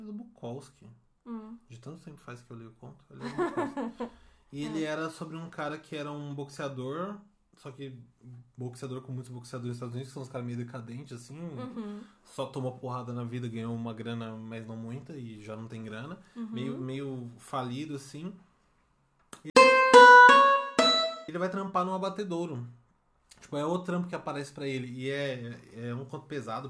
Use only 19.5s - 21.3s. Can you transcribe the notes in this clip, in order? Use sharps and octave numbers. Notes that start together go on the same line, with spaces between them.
C5
B4
C#5
E5